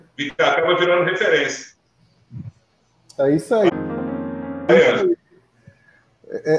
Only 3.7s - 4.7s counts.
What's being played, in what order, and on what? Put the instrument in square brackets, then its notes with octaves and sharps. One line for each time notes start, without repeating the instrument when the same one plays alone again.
[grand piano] F2 D#3 G#3 [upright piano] C4
[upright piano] A#3
C4
C#4
C#4